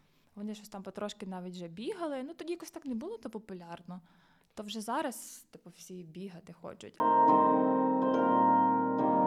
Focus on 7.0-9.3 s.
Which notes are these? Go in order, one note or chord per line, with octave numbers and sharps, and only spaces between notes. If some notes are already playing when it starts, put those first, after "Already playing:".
Already playing: D#3 A3 C4 A#4 C5
D#3 G3 C4 C5
C5
A#2 G3 A#3 A#4
D#3 G3 A#3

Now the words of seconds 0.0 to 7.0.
Вони щось там потрошки навіть вже бігали. Ну тоді якось так не було то популярно. То вже зараз, типу, всі бігати хочуть.